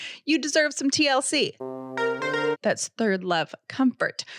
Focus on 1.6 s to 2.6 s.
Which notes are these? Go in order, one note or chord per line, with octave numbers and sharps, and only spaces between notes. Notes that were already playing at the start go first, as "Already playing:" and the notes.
Already playing: C3
A#4
D3 C5
A#4